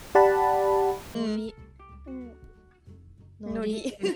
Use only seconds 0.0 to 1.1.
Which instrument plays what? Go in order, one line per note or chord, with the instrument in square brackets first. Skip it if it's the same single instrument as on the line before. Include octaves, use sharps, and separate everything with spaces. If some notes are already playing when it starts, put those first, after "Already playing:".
[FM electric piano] G4 D5 F#5 A5 B5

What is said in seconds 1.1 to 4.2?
飲みうん。のり